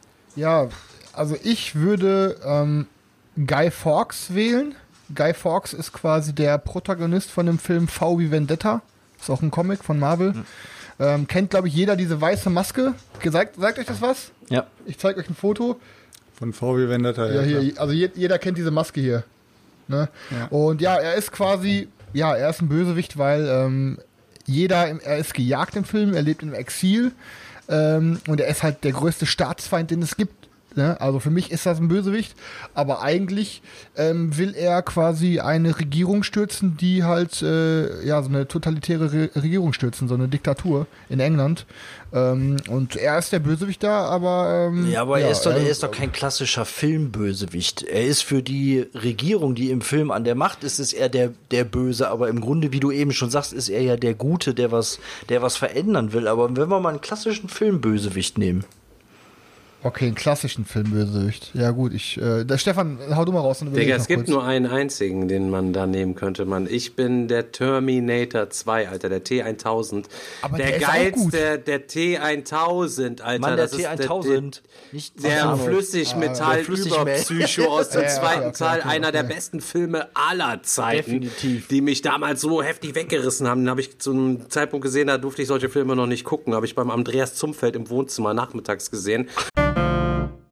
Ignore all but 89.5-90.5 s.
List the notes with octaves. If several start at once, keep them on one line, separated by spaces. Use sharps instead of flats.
C2 D3 F#3 D4
B1 D3 F3 A3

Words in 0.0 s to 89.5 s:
Ja, also ich würde ähm, Guy Fawkes wählen. Guy Fawkes ist quasi der Protagonist von dem Film V wie Vendetta. Ist auch ein Comic von Marvel. Ähm, kennt, glaube ich, jeder diese weiße Maske. Sagt, sagt euch das was? Ja. Ich zeige euch ein Foto. Von VW Vendetta, Ja, hier, also je, jeder kennt diese Maske hier. Ne? Ja. Und ja, er ist quasi, ja, er ist ein Bösewicht, weil ähm, jeder, im, er ist gejagt im Film, er lebt im Exil ähm, und er ist halt der größte Staatsfeind, den es gibt. Ne? Also für mich ist das ein Bösewicht, aber eigentlich ähm, will er quasi eine Regierung stürzen, die halt, äh, ja, so eine totalitäre Re Regierung stürzen, so eine Diktatur in England. Ähm, und er ist der Bösewicht da, aber ähm, Ja, aber er, ist doch, er- er ist doch kein klassischer Filmbösewicht. Er ist für die Regierung, die im Film an der Macht ist, ist er der, der Böse. Aber im Grunde, wie du eben schon sagst, ist er ja der Gute, der was, der was verändern will. Aber wenn wir mal einen klassischen Filmbösewicht nehmen. Okay, einen klassischen Filmbösewicht. Ja gut, ich, äh, der Stefan, hau du mal raus und Digga, noch es gibt kurz. nur einen einzigen, den man da nehmen könnte, Mann. Ich bin der Terminator 2, Alter, der T1000. Aber der der ist auch gut. geilste, der T1000, Alter. Mann, der das ist T1000. Nicht Der. Flüssigmetall der Flüssigmetall. Überpsycho aus dem Ja, zweiten okay, Teil, okay, einer der okay. besten Filme aller Zeiten, Definitiv. die mich damals so heftig weggerissen haben. Den habe ich zu einem Zeitpunkt gesehen, da durfte ich solche Filme noch nicht gucken. Habe ich beim Andreas Zumfeld im Wohnzimmer nachmittags gesehen.